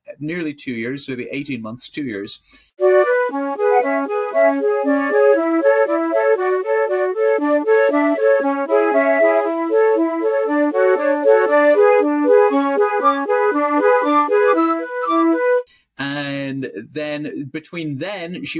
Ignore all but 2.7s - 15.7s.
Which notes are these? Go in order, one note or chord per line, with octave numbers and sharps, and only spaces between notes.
F#4 D5
B4
C#4
G#4 B4
F#5
C#4 E5
G#4 B4
C#4 E5
G#4 C#5
C#4 D5
G#4 C#5
E4
A4 C#5
E4 D5
A4 C#5 E5
F#4 D5
A4 C#5
F#4 D5
A4 C#5
D4 D5
A4 C#5
D4 E5
A4 C#5
C#4
E4 G#4 C#5
C#4 E5
E4 G#4 C#5
E4
A4 C#5
E4
A4 C#5
D4 D5
F#4 A4 C#5
D4 C#5
F#4 A4 C#5
D4 D5
G#4 B4
D4
G#4 B4
C#4 C#6
G#4 B4
C#4 D6
G#4 B4
D4
G#4 B4
D4 D6
G#4 B4
D6
E4 E6
B4
E6
E4 D6
B4